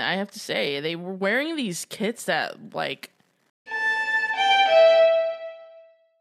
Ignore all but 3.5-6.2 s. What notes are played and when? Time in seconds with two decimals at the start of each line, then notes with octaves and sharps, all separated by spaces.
3.70 A5
4.36 G5
4.69 E5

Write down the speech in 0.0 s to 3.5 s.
I have to say, they were wearing these kits that like